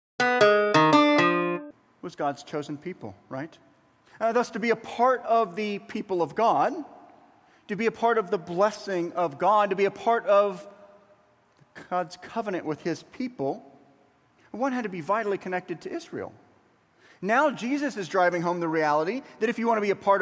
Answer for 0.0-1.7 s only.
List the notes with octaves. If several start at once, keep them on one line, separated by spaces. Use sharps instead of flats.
B3
G#3
D#3
D4
F3